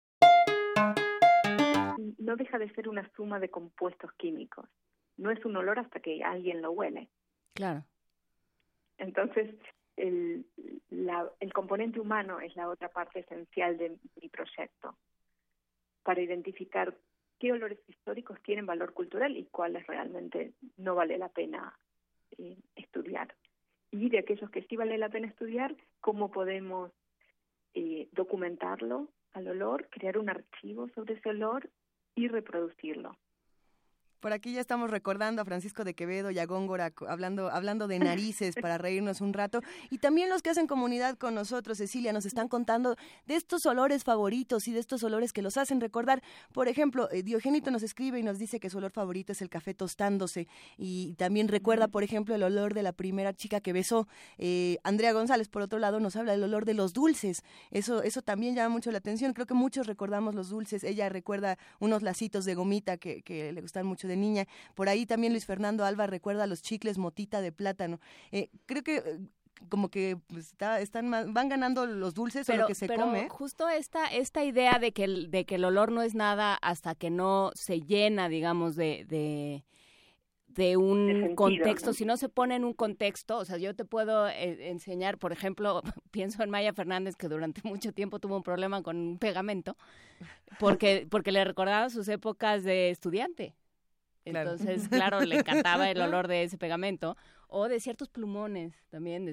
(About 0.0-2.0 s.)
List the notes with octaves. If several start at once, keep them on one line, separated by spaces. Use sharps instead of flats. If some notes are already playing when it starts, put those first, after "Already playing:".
F5
G#4
G#3
G#4
F5
G#3
D4
G2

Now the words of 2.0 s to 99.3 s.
no deja de ser una suma de compuestos químicos. No es un olor hasta que alguien lo huele. Claro. Entonces, el, la, el componente humano es la otra parte esencial de mi proyecto para identificar qué olores históricos tienen valor cultural y cuáles realmente no vale la pena eh, estudiar. Y de aquellos que sí vale la pena estudiar, cómo podemos eh, documentarlo al olor, crear un archivo sobre ese olor y reproducirlo. Por aquí ya estamos recordando a Francisco de Quevedo y a Góngora hablando, hablando de narices para reírnos un rato. Y también los que hacen comunidad con nosotros, Cecilia, nos están contando de estos olores favoritos y de estos olores que los hacen recordar. Por ejemplo, eh, Diogenito nos escribe y nos dice que su olor favorito es el café tostándose. Y también recuerda, por ejemplo, el olor de la primera chica que besó. Eh, Andrea González, por otro lado, nos habla del olor de los dulces. Eso, eso también llama mucho la atención. Creo que muchos recordamos los dulces. Ella recuerda unos lacitos de gomita que, que le gustan mucho de niña. Por ahí también Luis Fernando Alba recuerda los chicles motita de plátano. Eh, creo que eh, como que pues, está, están van ganando los dulces pero, o lo que se pero come. Justo esta esta idea de que el, de que el olor no es nada hasta que no se llena, digamos, de, de de un contexto, si no se pone en un contexto, o sea, yo te puedo eh, enseñar, por ejemplo, pienso en Maya Fernández que durante mucho tiempo tuvo un problema con un pegamento porque porque le recordaba sus épocas de estudiante. Entonces, claro, le encantaba el olor de ese pegamento o de ciertos plumones también, de